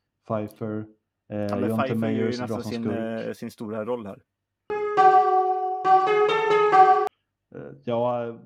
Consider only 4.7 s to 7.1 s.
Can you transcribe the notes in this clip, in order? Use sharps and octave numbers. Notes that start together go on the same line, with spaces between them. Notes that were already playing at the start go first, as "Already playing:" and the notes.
Already playing: G#4
F#4
F#4
G#4
A4
G#4
F#4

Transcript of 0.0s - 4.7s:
Pfeiffer. Eh, ja, John Pfeiffer gör ju nästan sin, eh, sin stora roll här.